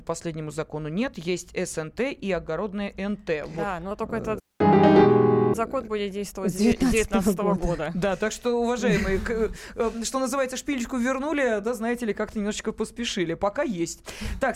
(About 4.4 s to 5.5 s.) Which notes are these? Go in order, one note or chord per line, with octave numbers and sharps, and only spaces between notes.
G2 E3 G#3 G#4
G4
D#4
B2 G#3 G4